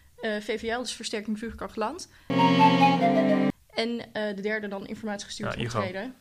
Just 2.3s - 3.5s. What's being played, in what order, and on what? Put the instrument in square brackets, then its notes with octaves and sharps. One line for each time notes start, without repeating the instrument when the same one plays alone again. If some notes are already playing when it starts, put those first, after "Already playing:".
Already playing: [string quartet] C3 F3 A#3 C#4
[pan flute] A#5
A5
G#5
[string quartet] D3 G3 C4 [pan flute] F5
[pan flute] E5
D#5